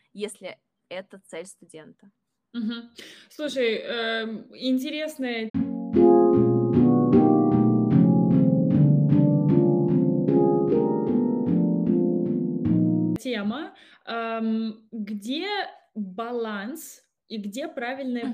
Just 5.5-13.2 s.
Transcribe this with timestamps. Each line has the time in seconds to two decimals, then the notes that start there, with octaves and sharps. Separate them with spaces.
5.55 F#3 A#3 C#4
5.93 A3 C4 F4 G#4
6.33 B2 G#3 C#4
6.73 D#3 F#3 B3 D4 F#4
7.12 F#3 A#3 D#4 G4
7.52 B2 F#3 A3
7.91 C#3 F3 A3 C#4
8.31 D#3 G3 C4
8.70 D3 G3 A#3 D4
9.09 C#3 E3 G3 A#3 D4
9.49 F#3 A3 C#4 F4
9.88 E3 G3 C4
10.28 G#3 C#4 F4 G#4
10.68 A3 D4 G4 A#4
11.07 G#3 B3 E4 A4
11.46 F3 A3 D4
11.86 G#3 C4 F4
12.26 D#3 F#3 B3
12.65 A#2 F3 A#3 D#4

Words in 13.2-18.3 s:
тема. Э, где баланс и где правильное